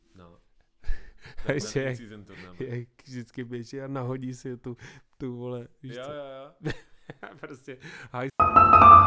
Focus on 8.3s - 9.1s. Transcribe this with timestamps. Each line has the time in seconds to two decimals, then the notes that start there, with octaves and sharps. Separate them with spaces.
8.40 D#6
8.56 E6
8.73 D#6
8.82 D6
8.91 D#6